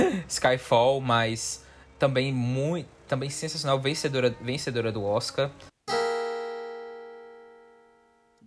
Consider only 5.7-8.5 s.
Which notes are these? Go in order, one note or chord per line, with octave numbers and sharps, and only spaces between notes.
A#3 E4 G4 G#4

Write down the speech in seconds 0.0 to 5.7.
Skyfall, mas também muito, também sensacional, vencedora, vencedora do Oscar.